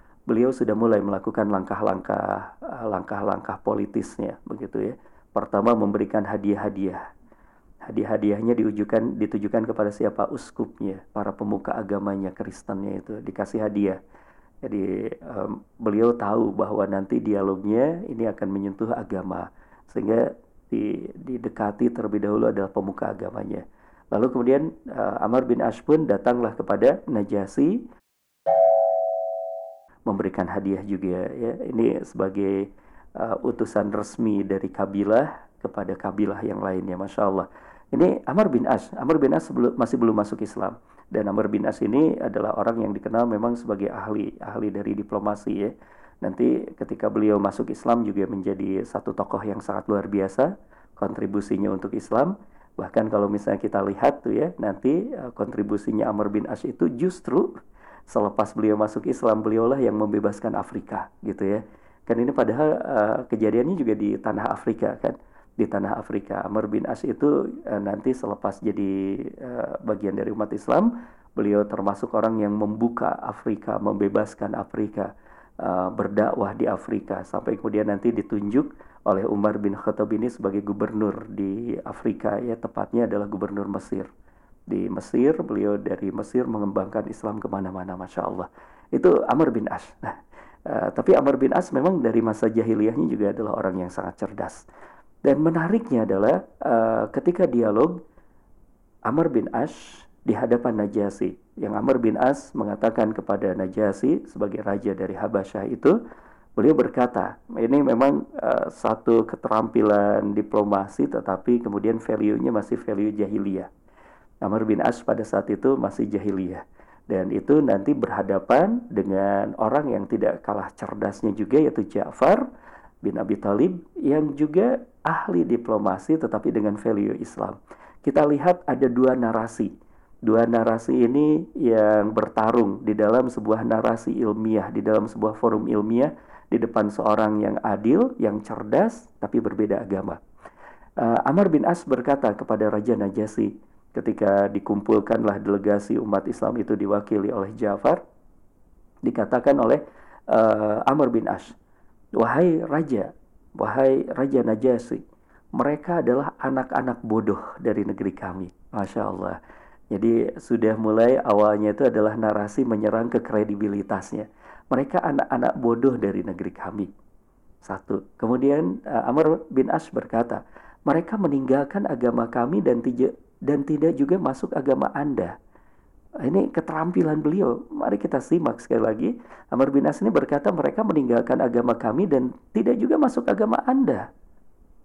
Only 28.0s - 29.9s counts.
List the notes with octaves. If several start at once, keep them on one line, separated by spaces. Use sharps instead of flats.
C#5 E5 F#5 G5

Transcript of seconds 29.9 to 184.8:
memberikan hadiah juga ya ini sebagai uh, utusan resmi dari kabilah kepada kabilah yang lainnya masya Allah ini Amr bin As. Amr bin As sebelum, masih belum masuk Islam. Dan Amr bin As ini adalah orang yang dikenal memang sebagai ahli, ahli dari diplomasi ya. Nanti ketika beliau masuk Islam juga menjadi satu tokoh yang sangat luar biasa kontribusinya untuk Islam. Bahkan kalau misalnya kita lihat tuh ya, nanti uh, kontribusinya Amr bin As itu justru selepas beliau masuk Islam, beliaulah yang membebaskan Afrika gitu ya. Kan ini padahal uh, kejadiannya juga di tanah Afrika kan di tanah Afrika. Amr bin As itu uh, nanti selepas jadi uh, bagian dari umat Islam, beliau termasuk orang yang membuka Afrika, membebaskan Afrika, uh, berdakwah di Afrika sampai kemudian nanti ditunjuk oleh Umar bin Khattab ini sebagai gubernur di Afrika ya tepatnya adalah gubernur Mesir. Di Mesir, beliau dari Mesir mengembangkan Islam ke mana-mana, masya Allah. Itu Amr bin As. Nah, uh, tapi Amr bin As memang dari masa jahiliyahnya juga adalah orang yang sangat cerdas. Dan menariknya adalah uh, ketika dialog Amr bin Ash di hadapan Najasi, yang Amr bin As mengatakan kepada Najasi sebagai raja dari Habasyah itu, beliau berkata, ini memang uh, satu keterampilan diplomasi tetapi kemudian value-nya masih value jahiliyah. Amr bin As pada saat itu masih jahiliyah. Dan itu nanti berhadapan dengan orang yang tidak kalah cerdasnya juga yaitu Ja'far bin Abi Talib yang juga ahli diplomasi tetapi dengan value Islam. kita lihat ada dua narasi. Dua narasi ini yang bertarung di dalam sebuah narasi ilmiah, di dalam sebuah forum ilmiah, di depan seorang yang adil, yang cerdas, tapi berbeda agama. Uh, Amr bin As berkata kepada Raja Najasyi ketika dikumpulkanlah delegasi umat Islam itu diwakili oleh Ja'far, dikatakan oleh uh, Amr bin As, Wahai Raja, wahai Raja Najasyi, mereka adalah anak-anak bodoh dari negeri kami. Masya Allah. Jadi sudah mulai awalnya itu adalah narasi menyerang ke kredibilitasnya. Mereka anak-anak bodoh dari negeri kami. Satu. Kemudian uh, Amr bin As berkata, mereka meninggalkan agama kami dan tidak dan tidak juga masuk agama Anda. Ini keterampilan beliau. Mari kita simak sekali lagi. Amr bin As ini berkata mereka meninggalkan agama kami dan tidak juga masuk agama Anda.